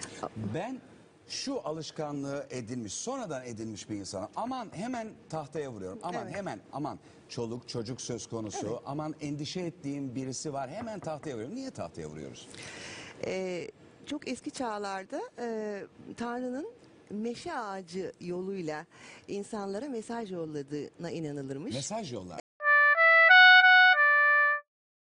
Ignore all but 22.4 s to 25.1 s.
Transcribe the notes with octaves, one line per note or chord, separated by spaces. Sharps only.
D5
E5
F#5
F#5
D5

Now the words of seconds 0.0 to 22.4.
Ben şu alışkanlığı edinmiş, sonradan edinmiş bir insanım. Aman hemen tahtaya vuruyorum. Aman Evet. hemen aman çoluk çocuk söz konusu. Aman endişe ettiğim birisi var. Hemen tahtaya vuruyorum. Niye tahtaya vuruyoruz? Ee, çok eski çağlarda e, Tanrı'nın meşe ağacı yoluyla insanlara mesaj yolladığına inanılırmış. Mesaj yollar.